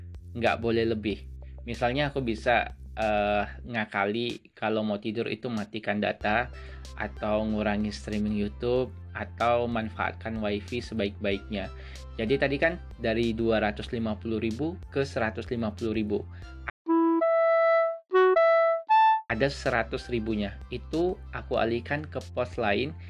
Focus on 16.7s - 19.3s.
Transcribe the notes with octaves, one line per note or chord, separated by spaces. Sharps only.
E4
E5
F#4
E5
A5